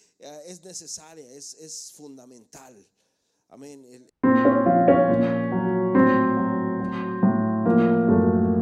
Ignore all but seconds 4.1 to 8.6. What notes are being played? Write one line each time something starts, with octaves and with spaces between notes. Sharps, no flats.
A#2 C4
C#4
F3 F4
C#4
A#2
F#3
A2 C4
F#3
F#3
A2
F3 A#3
F#2 A3